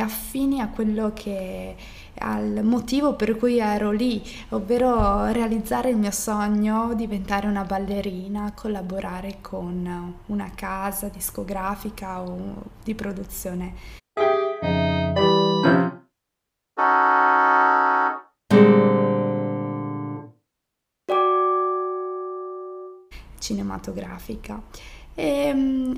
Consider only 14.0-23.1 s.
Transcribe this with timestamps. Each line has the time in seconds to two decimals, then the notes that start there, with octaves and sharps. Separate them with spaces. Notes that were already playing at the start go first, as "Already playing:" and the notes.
14.17 G4 G#4 E5 G5
14.62 F2 C#3 D#4
15.16 E3 G3 G4 D5 B5
15.63 C3 F3 C#4 G6
16.78 C#4 D#4 F#4 A4
18.50 A#2 D3 G3 G#3 C4
21.09 F#4 D5 G5 D6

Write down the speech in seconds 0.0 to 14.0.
affini a quello che al motivo per cui ero lì, ovvero realizzare il mio sogno, diventare una ballerina, collaborare con una casa discografica o di produzione